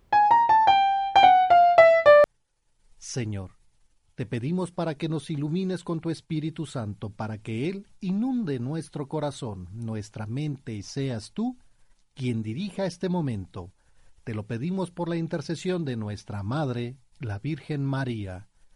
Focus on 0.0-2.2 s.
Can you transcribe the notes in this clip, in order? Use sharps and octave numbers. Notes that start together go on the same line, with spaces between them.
G#5
A#5
A5
G5
G5
F#5
F5
E5
D5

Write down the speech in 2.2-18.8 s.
Señor, te pedimos para que nos ilumines con tu Espíritu Santo, para que Él inunde nuestro corazón, nuestra mente y seas tú quien dirija este momento. Te lo pedimos por la intercesión de nuestra Madre, la Virgen María.